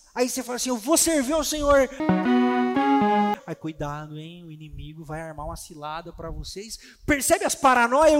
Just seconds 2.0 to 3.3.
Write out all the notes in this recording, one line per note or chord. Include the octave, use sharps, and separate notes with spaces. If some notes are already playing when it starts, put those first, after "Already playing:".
Already playing: D#4
F#3
B3 F#4
C#4 G#4
G#3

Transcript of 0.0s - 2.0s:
Aí você fala assim: Eu vou servir ao Senhor.